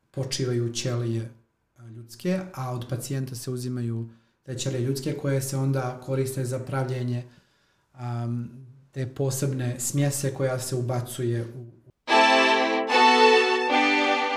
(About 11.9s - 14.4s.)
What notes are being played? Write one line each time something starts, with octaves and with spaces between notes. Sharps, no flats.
A3 C4 E4 G4 A5
B3 F#4 A4 A5
B3 D4 G4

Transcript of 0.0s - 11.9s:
počivaju ćelije ljudske, a od pacijenta se uzimaju te ćelije ljudske koje se onda koriste za pravljenje um, te posebne smjese koja se ubacuje u,